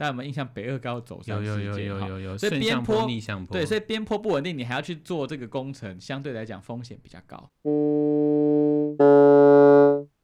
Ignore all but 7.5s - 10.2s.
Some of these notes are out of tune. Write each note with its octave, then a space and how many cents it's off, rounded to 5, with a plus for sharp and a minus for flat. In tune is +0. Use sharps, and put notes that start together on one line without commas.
D3 +20
D3 -45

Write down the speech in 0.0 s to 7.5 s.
但我们印象北二高走上世界，有有有有有。所以边坡逆向坡，对，所以边坡不稳定，你还要去做这个工程，相对来讲风险比较高。